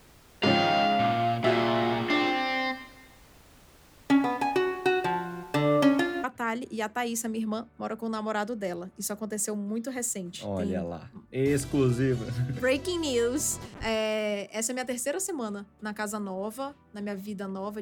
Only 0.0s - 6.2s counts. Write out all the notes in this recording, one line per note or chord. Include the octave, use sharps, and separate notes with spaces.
G#2 C#3 F3 D#5 F5 G5
A#2
A#2 F4 F#4 G#4 E5
C4 D4
C#4
B3
G#5
F#4
F#4
F3
D3
C#4
F4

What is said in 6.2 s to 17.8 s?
a Tali e a Thaísa, minha irmã, mora com o namorado dela. Isso aconteceu muito recente. Olha Tem lá. Exclusiva. Breaking news. É, essa é a minha terceira semana na casa nova, na minha vida nova